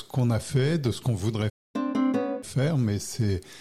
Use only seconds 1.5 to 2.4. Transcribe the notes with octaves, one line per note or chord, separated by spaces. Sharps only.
C4 D4
C4 D4
B3 C#4